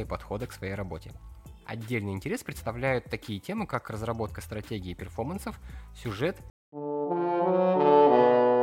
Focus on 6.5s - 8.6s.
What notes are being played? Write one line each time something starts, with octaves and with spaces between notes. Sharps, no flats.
D3
F3
F#3
D3
B2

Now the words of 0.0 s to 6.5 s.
и подхода к своей работе. Отдельный интерес представляют такие темы, как разработка стратегии перформансов, сюжет,